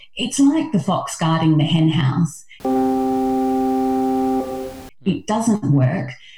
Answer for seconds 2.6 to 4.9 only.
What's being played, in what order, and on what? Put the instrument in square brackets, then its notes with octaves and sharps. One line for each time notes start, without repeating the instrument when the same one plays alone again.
[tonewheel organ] C4 G4